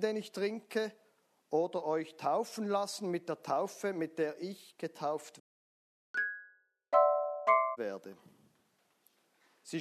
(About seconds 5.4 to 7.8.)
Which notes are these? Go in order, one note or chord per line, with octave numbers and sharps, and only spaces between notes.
F#6 G#6
D5 E5 F#5 C6 E6
E5 C6 D6 C7 C#7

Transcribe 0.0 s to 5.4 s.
den ich trinke, oder euch taufen lassen mit der Taufe, mit der ich getauft